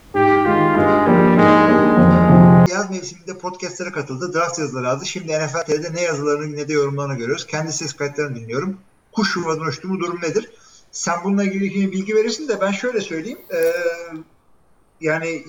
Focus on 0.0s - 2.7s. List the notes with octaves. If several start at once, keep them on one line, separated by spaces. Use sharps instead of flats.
G#2 G4
D#3 G#3 F4
G2 G#3
F3 G3 A#3
G#2 G#3
G3 G#3 A#3 D4
F2
C3 F3